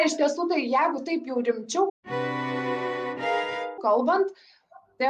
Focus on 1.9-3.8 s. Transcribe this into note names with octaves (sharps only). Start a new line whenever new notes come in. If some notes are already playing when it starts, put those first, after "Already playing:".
C3 D4 F#4 B4
D#4 G#4 A#4 B4 F5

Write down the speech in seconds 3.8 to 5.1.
kalbant, tai